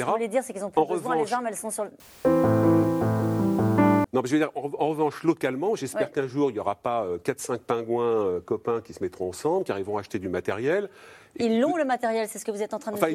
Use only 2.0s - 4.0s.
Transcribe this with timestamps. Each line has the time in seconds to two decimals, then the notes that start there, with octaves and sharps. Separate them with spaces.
2.25 E3 C4
2.44 A2
2.63 E3
2.82 E3
3.01 A2
3.20 E3
3.39 G3
3.59 A2
3.78 G3 D4